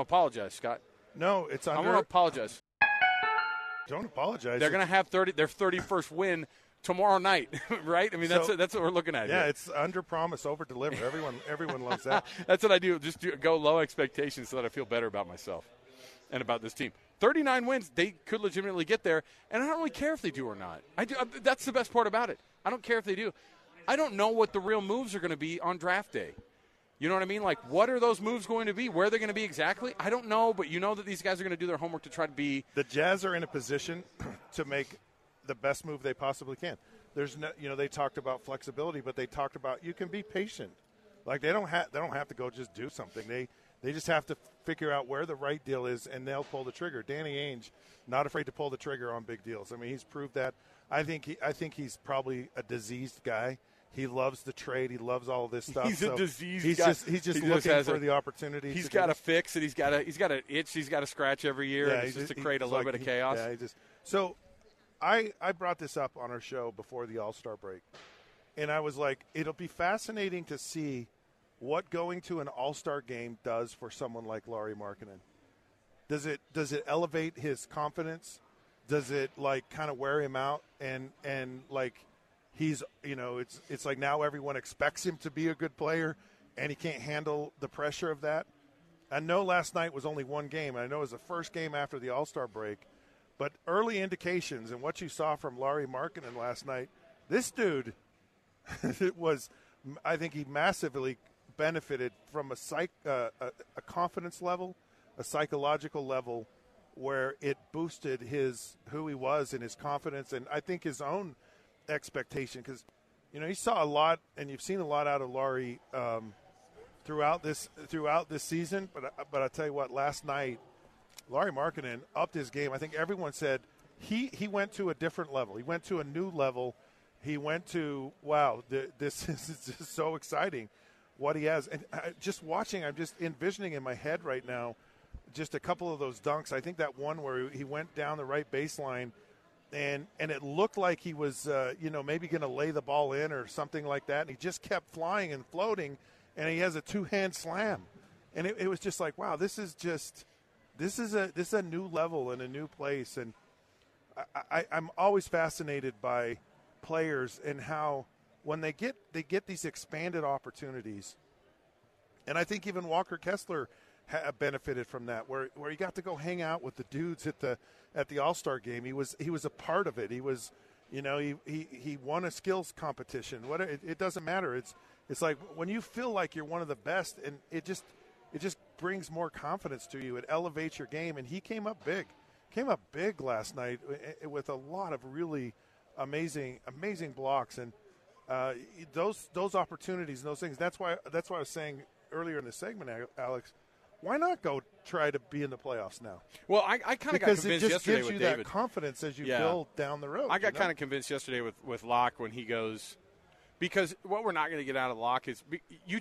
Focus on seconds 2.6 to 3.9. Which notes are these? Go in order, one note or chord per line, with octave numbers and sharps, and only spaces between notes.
G#5
F#5
A4
F6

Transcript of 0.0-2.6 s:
to apologize, Scott. No, it's on I'm going to apologize.